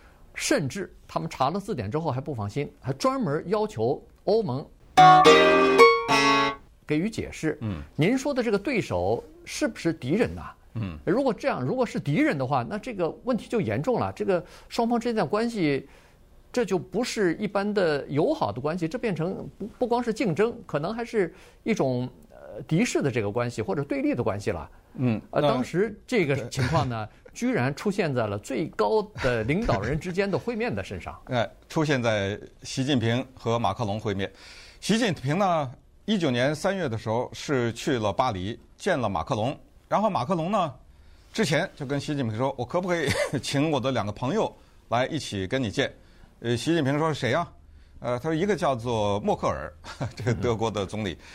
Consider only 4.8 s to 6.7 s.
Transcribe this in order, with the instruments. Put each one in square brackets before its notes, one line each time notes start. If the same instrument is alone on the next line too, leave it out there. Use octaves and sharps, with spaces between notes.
[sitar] D#3 [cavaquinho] F#4 D5
[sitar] F2 G4 D#5 [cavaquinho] D#4 A#4 D6
[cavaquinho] A#4 C#6
[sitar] C#3 A3 C#4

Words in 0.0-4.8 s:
甚至他们查了字典之后还不放心，还专门要求欧盟